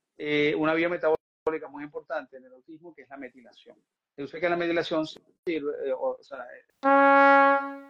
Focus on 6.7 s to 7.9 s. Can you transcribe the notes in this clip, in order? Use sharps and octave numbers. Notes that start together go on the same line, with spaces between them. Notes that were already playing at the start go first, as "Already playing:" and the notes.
C#4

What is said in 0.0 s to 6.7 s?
eh, una vía metabólica muy importante en el autismo, que es la metilación. Yo sé que la metilación sirve, eh, o, o sea,